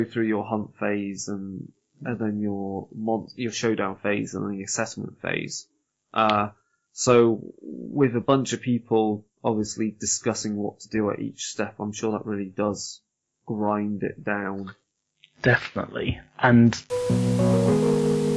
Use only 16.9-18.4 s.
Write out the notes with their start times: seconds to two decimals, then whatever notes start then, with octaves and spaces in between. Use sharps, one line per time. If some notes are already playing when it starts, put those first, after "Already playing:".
Already playing: B4
17.10 A#2 F#3 B3
17.39 A#2 F#3 B3 C#5
17.53 A#4
17.68 D#3 G#3 B3 G#4
17.82 A#4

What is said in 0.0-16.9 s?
through your hunt phase and and then your mon- your showdown phase, and then your settlement phase. Uh, so with a bunch of people obviously discussing what to do at each step, I'm sure that really does grind it down. Definitely. And